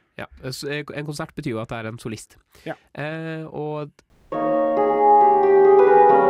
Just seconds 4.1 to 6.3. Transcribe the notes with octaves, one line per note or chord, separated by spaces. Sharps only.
A#3 D#4 C#5
G#4
G4
G4
G#4
B4
A#4
G3 A#3 C#4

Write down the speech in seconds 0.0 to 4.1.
Ja, eh, En konsert betyr jo at det er en solist. Ja. Eh, og